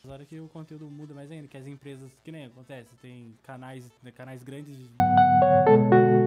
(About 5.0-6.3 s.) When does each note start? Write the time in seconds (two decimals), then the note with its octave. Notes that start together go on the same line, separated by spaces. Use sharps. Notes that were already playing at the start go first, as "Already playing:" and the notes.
Already playing: G#2 F#3 B3 F#5
5.17 F#5
5.42 C#5
5.67 B2 G#3 B3 A4
5.92 F#4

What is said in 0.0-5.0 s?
Hora que o conteúdo muda mais ainda, que as empresas, que nem acontece, tem canais, canais grandes